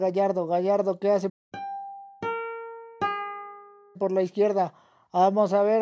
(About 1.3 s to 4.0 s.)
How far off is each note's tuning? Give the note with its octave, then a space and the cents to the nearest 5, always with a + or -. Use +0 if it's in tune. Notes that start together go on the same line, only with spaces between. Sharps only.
G5 +20
A#4 -25
G#4 -35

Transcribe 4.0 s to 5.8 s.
por la izquierda. Vamos a ver